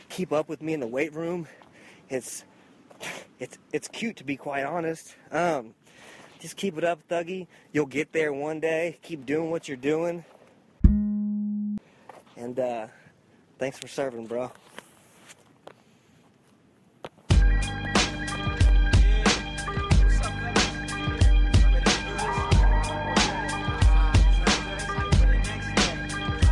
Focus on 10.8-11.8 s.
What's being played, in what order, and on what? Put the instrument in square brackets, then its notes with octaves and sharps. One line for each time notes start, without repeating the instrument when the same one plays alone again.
[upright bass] G#3